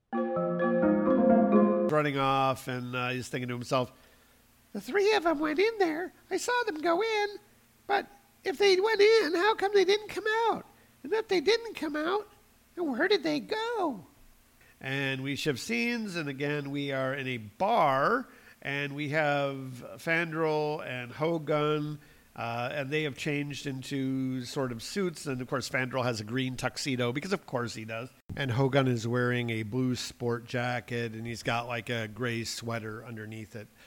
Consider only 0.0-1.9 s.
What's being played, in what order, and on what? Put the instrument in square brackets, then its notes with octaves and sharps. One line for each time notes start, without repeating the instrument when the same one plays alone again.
[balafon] A#3 F4 C5
F3
A#3 F4 C5
[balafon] G#3 [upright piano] D#4
[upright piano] C4 [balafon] F4
[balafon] C5
[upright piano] A#3
[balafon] G#3 [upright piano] A#3
[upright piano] G#3 [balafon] F4
[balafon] C5